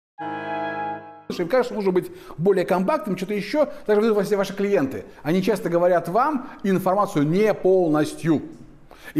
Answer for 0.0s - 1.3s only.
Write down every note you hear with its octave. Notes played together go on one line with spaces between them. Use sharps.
G#2 D#3 E4 E5 G#5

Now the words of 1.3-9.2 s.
что им кажется, нужно быть более компактным, что-то еще. Так же выдают все ваши клиенты. Они часто говорят вам информацию не полностью. И